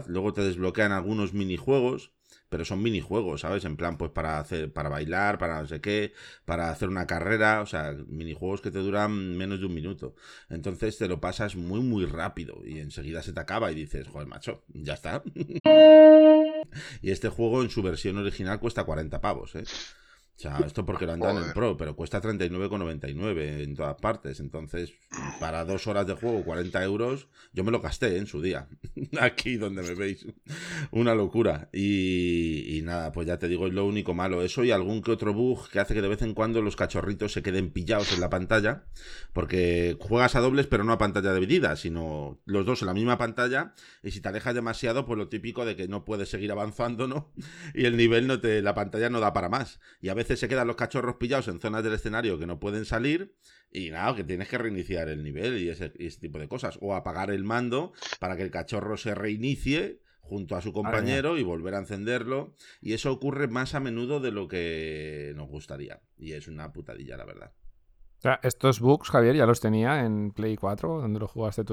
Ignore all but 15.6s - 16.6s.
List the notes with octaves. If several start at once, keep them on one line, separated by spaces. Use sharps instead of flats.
D#4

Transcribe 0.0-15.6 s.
Luego te desbloquean algunos minijuegos pero son minijuegos, ¿sabes? En plan, pues para hacer, para bailar, para no sé qué, para hacer una carrera, o sea, minijuegos que te duran menos de un minuto. Entonces te lo pasas muy, muy rápido y enseguida se te acaba y dices, joder, macho, ya está.